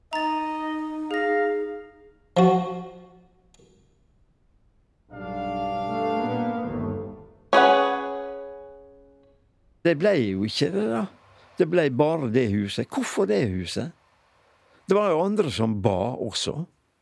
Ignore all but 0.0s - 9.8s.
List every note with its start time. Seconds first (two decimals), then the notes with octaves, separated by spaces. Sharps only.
0.13 D#4 D#5 A#5 A6
1.11 G#4 F5 A#6
2.37 F3 F#4
5.12 B1 G2 D4 F5
5.85 A3
6.16 A#2 A#3 B3
6.65 G1 D#2 A3
7.53 C#4 G#4 B4 F#5